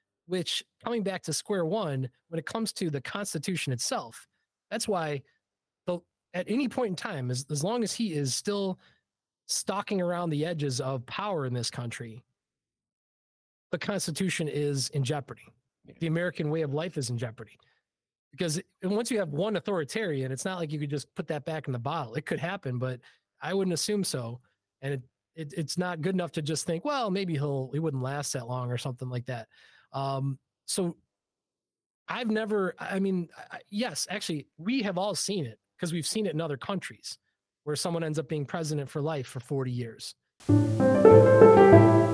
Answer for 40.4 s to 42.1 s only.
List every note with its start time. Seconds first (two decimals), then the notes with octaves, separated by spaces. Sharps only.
40.49 A2 D4
40.80 G3 C4
40.95 D5
41.05 A4
41.11 A2 C5
41.26 C5
41.41 G3 A4
41.57 G4
41.72 A2 E4